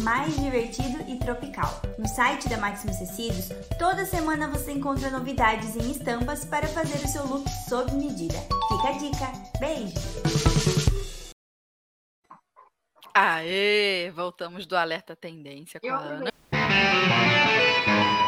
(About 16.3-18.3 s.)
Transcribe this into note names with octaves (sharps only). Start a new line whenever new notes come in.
D2
G3
F#3
A#2
D4
A3
B4
G#2
B5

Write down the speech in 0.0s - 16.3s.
mais divertido e tropical. No site da Maximus Tecidos, toda semana você encontra novidades em estampas para fazer o seu look sob medida. Fica a dica. Beijo! Aê, voltamos do alerta tendência com Eu a Ana.